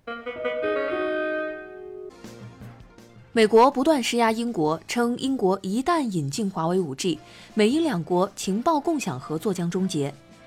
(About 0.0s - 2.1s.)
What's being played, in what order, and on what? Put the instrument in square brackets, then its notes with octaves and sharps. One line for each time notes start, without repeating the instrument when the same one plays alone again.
[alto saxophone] A#3
B3
[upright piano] D#5
[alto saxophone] B3
[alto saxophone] D#4 [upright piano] G#4
[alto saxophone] C#4
[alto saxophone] D#4 [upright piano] F#4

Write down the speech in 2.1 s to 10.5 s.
美国不断施压英国，称英国一旦引进华为 5G，美英两国情报共享合作将终结。